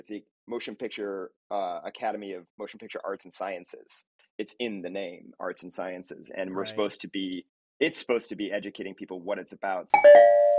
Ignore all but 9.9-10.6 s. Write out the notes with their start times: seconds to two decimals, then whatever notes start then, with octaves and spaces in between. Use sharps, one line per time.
9.94 G#5
10.04 D5
10.15 F5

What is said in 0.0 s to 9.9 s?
It's the Motion Picture uh, Academy of Motion Picture Arts and Sciences. It's in the name, Arts and Sciences, and we're Right. supposed to be. It's supposed to be educating people what it's about.